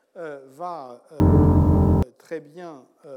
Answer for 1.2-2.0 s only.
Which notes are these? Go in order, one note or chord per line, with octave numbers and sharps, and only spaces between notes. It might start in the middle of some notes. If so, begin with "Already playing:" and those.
Already playing: F1 D#2 G3
D3
D#2
G3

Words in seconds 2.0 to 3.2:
très bien